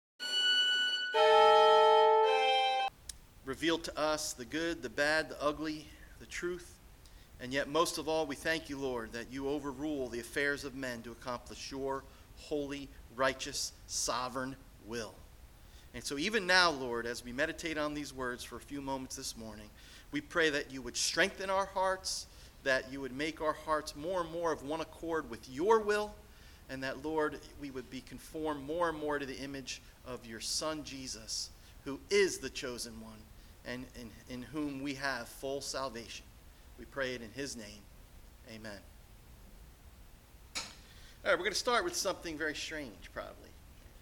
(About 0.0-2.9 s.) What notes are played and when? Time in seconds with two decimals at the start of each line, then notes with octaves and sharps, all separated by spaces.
0.21 F#6
1.14 A4 D#5 G#5
2.24 C5 G5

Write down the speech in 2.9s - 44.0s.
reveal to us the good, the bad, the ugly, the truth. And yet, most of all, we thank you, Lord, that you overrule the affairs of men to accomplish your holy, righteous, sovereign will. And so, even now, Lord, as we meditate on these words for a few moments this morning, we pray that you would strengthen our hearts, that you would make our hearts more and more of one accord with your will and that, Lord, we would be conformed more and more to the image of your Son, Jesus, who is the chosen one and in, in whom we have full salvation. We pray it in his name. Amen. All right, we're going to start with something very strange, probably.